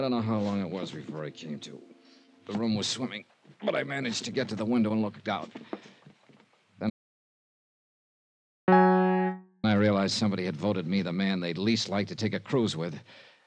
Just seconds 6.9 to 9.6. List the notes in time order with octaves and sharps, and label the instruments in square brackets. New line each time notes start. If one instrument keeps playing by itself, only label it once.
[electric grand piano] F#3 G#5